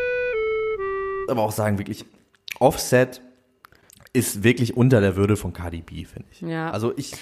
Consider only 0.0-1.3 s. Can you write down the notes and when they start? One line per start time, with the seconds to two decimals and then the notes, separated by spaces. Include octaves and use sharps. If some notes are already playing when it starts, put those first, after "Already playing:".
Already playing: B4
0.33 A4
0.77 G4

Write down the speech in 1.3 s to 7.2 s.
aber auch sagen, wirklich, Offset ist wirklich unter der Würde von Cardi B, finde ich. Ja. Also ich,